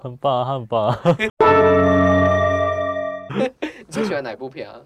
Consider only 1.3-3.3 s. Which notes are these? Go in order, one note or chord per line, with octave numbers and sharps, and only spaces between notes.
F#2 C#3 A4 D#5 E5 D6